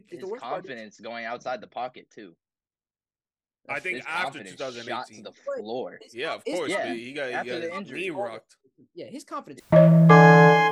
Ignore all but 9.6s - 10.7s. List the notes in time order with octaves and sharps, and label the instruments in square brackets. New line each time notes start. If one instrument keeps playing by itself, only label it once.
[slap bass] E3 [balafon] C#5 D#5
[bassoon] D3 [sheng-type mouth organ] G#5 C6 [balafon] D6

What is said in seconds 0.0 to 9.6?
'cause his the worst part is- confidence going outside the pocket too. I think after confidence shot to 2018. the floor. Yeah, of course. Yeah. He got, he After got the injury. knee rocked. Yeah, his confidence.